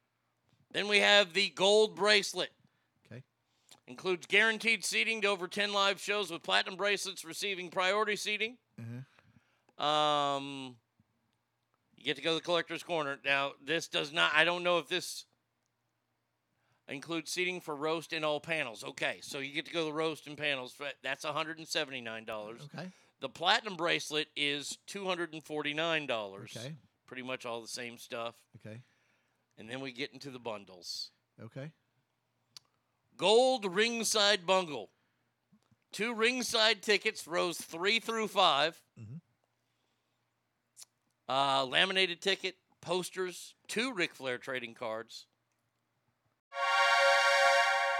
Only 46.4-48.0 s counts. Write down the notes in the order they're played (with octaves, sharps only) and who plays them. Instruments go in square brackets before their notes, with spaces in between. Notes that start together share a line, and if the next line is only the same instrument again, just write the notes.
[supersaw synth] C#5 F5 G5 A#5 C#6